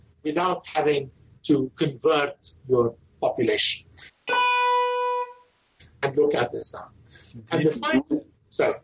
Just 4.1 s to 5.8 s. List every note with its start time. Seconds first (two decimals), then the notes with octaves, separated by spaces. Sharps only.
4.30 B4 B5